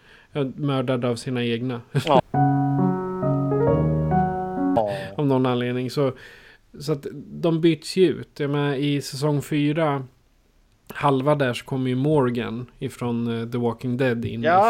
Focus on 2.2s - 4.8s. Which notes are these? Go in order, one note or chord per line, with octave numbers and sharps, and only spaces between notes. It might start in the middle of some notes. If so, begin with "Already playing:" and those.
C#3 F#5
F#3
C#3 D#5
G#4
A#4
D#2 C#5
F#3 F#5
C#4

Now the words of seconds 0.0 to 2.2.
Eh, Mördade av sina egna.